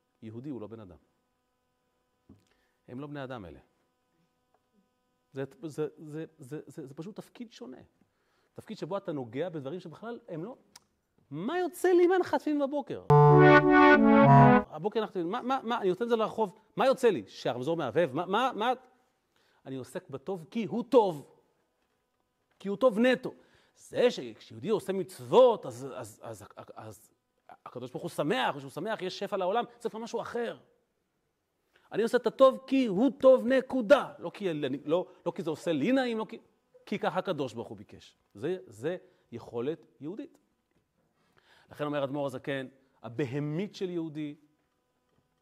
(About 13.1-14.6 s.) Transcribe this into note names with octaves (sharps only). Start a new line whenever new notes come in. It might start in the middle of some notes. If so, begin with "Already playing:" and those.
Already playing: D3
D4 F#4
D4 F#4
A3 C#4
C#3 G#3 B3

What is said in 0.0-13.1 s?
יהודי הוא לא בן אדם. הם לא בני אדם אלה. זה, זה, זה, זה, זה, זה פשוט תפקיד שונה. תפקיד שבו אתה נוגע בדברים שבכלל הם לא... מה יוצא לי מהנחת תפילין בבוקר?